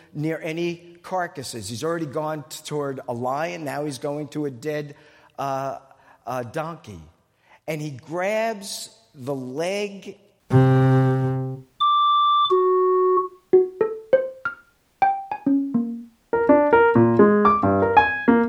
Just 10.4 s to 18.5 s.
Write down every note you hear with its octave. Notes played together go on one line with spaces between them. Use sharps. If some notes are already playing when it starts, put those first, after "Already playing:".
C3
D6
F#4
F#4
A4
C5
F6
G5
G#5
C#4
A#3
A#4
D4
A#4
A#2
G#3
D6
G2
A#4
G#5
A#3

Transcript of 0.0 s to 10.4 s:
near any carcasses. He's already gone toward a lion. Now he's going to a dead uh, uh, donkey and he grabs the leg